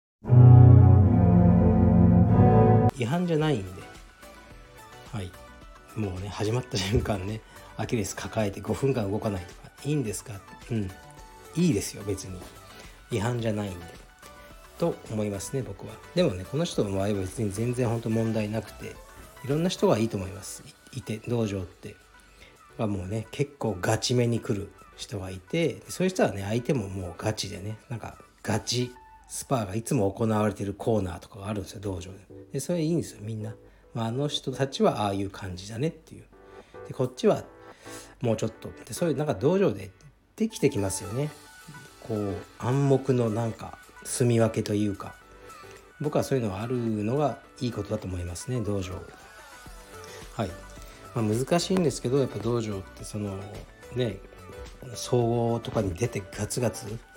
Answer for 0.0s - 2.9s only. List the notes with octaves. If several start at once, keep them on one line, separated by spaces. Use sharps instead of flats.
F#1 B2 G#3 C#4
A1 F2 F3 B3
A1 G2 A#2 D3 F#3 B3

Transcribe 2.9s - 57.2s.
違反じゃないんで。はい。もうね始まった瞬間ね アキレス抱えて5分間動かないとかいいんですか？うん。いいですよ別に。違反じゃないんで。と思いますね僕は。でもねこの人の場合は別に全然本当問題なくていろんな人がいいと思います。いて道場って。がもうね結構ガチめに来る人がいてそういう人はね相手ももうガチでねなんかガチスパーがいつも行われてるコーナーとかがあるんですよ道場で。でそれいいんですよみんな、まあ、あの人たちはああいう感じだねっていう。でこっちはもうちょっと。でそういうなんか道場でできてきますよね。こう暗黙のなんか住み分けというか。僕はそういうのがあるのがいいことだと思いますね道場。はい、まあ、難しいんですけどやっぱ道場ってそのね総合とかに出てガツガツ